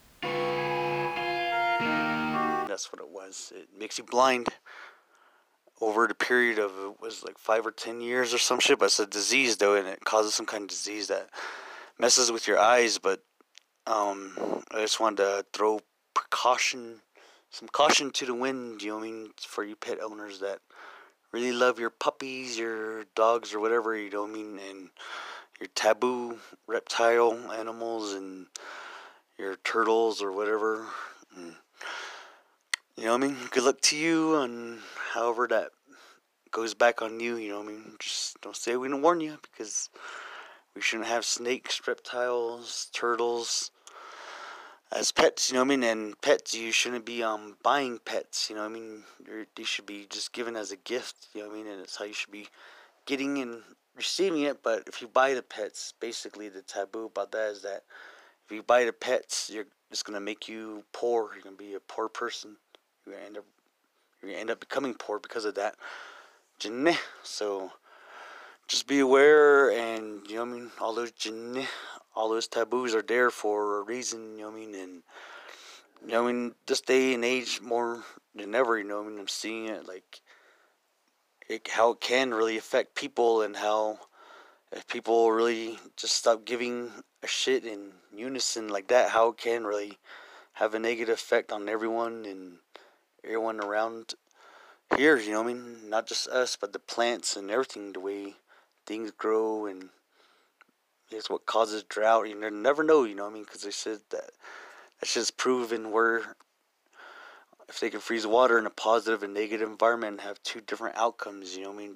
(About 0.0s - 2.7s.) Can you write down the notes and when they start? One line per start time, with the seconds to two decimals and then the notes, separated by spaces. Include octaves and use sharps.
0.23 F4 B4 C#6
0.58 G#5
1.17 F4
1.51 A#4
1.81 A#3 D#4
2.33 F#4 G4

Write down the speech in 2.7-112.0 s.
That's what it was. It makes you blind over the period of it was like five or ten years or some shit. But it's a disease though, and it causes some kind of disease that messes with your eyes. But um, I just wanted to throw precaution, some caution to the wind. You know what I mean for you pet owners that really love your puppies, your dogs, or whatever. You know what I mean, and your taboo reptile animals and your turtles or whatever. And, you know what I mean? Good luck to you and however that goes back on you, you know what I mean? Just don't say we didn't warn you because we shouldn't have snakes, reptiles, turtles as pets, you know what I mean? And pets, you shouldn't be um buying pets, you know what I mean? You're, they should be just given as a gift, you know what I mean? And it's how you should be getting and receiving it. But if you buy the pets, basically the taboo about that is that if you buy the pets, you're it's gonna make you poor. You're gonna be a poor person. You're gonna end up you're gonna end up becoming poor because of that. So just be aware and you know I mean, all those all those taboos are there for a reason, you know I mean, and you know I mean, this day and age more than ever, you know I mean, I'm seeing it like it, how it can really affect people and how if people really just stop giving a shit in unison like that, how it can really have a negative effect on everyone and everyone around here, you know what I mean? Not just us, but the plants and everything, the way things grow and it's what causes drought. You never know, you know what I mean? Because they said that that's just proven where if they can freeze water in a positive and negative environment and have two different outcomes, you know what I mean?